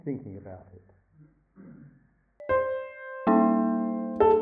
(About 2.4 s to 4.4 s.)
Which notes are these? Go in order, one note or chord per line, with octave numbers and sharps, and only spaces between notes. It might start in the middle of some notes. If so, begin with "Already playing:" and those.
Already playing: D5
C5
G3 A#3 D#4
A4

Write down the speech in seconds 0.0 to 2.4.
thinking about it.